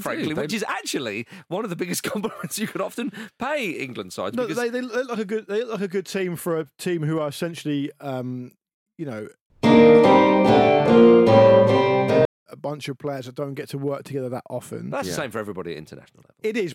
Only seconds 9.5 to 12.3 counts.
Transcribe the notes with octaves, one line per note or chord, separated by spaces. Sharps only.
D#3 A#3 D4
G3 C4 D#4 G4
D3 A3 D4 G4
F3 A#3 F4
A2 G3 C4 G4
C3 G3 C4 G4
C3 D#3 A3